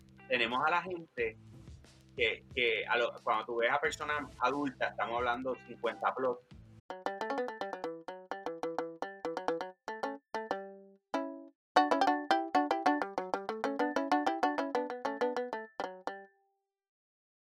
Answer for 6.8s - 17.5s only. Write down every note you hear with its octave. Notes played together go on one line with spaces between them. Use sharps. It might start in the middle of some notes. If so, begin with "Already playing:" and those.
F#3
G3
A3
C#4
B3
A3
G3
F#3
E3
F#3
G3
E3
E3
E3
G3
E3
F#3
E3
F#3
A3
A3 C#4
A3
G3
C#4 E4
D4 F#4
C#4 E4
G4
D4 F#4
E4 G4
D4 F#4
E4 G4
D4 F#4
G3
F#3
G3
A3
A3 C#4
B3 D4
C#4 E4
D4 F#4
E4 G4
D4 F#4
C#4 E4
B3 D4
B3
A3 C#4
B3 D4
B3
A3
G3
F#3
G3